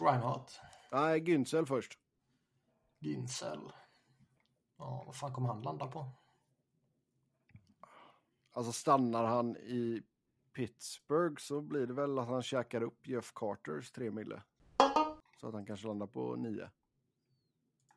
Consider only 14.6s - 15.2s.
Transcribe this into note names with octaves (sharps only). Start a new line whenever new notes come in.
C#4
D#4